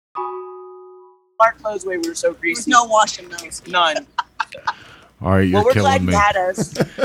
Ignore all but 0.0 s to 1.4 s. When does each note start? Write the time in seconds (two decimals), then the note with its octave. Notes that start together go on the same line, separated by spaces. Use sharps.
0.15 F#4 G#5 B5 C#6 D#6